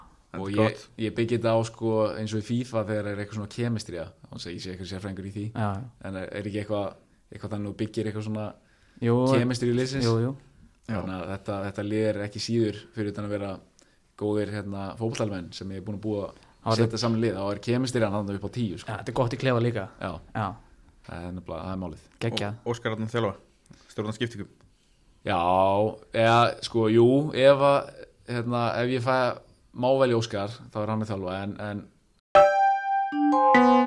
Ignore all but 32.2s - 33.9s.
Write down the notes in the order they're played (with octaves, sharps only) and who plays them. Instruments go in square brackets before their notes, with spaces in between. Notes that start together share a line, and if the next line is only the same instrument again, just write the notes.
[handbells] D5 E6 [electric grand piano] G5
[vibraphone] D4
C5 G#5 C6
[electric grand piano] B3 [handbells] B6